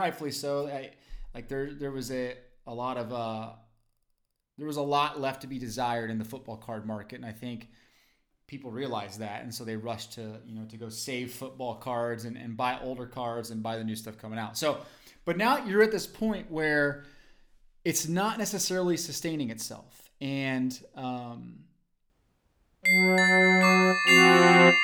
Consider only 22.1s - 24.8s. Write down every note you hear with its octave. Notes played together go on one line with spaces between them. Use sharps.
F#3 C7
A6
C#6 D6 C7
F3 C4 F#4 A6 C7 F7